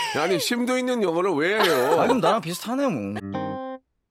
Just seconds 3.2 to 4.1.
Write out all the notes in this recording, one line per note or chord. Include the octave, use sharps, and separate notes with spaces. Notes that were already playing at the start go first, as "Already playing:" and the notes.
Already playing: G2
D#3 C4